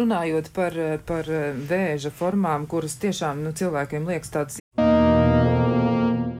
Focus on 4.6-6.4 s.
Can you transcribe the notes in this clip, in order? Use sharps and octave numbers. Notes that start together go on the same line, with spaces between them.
E2 B2 A#3 D#4
F2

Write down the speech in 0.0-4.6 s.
runājot par, par vēža formām, kuras tiešām nu, cilvēkiem liekas tādas